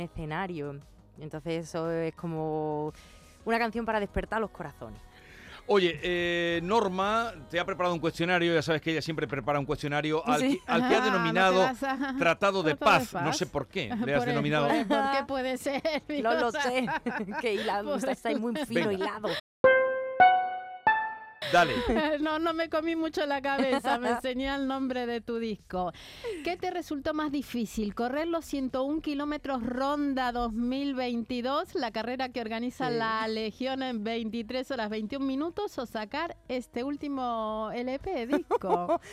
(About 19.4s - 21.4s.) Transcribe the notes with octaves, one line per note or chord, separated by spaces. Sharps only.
C5
F#5
A5